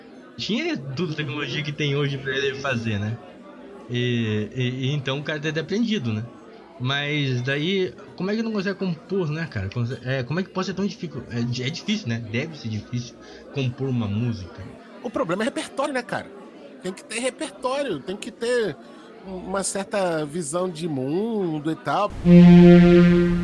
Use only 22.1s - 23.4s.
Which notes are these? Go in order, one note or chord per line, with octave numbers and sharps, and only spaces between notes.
F3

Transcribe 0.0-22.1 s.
Tinha tudo a tecnologia que tem hoje pra ele fazer, né? E, e- e então o cara deve ter aprendido, né? Mas daí, como é que não consegue compor, né, cara? É, como é que pode ser tão difícil? É, é difícil, né? Deve ser difícil compor uma música. O problema é repertório, né, cara? Tem que ter repertório, tem que ter uma certa visão de mundo e tal.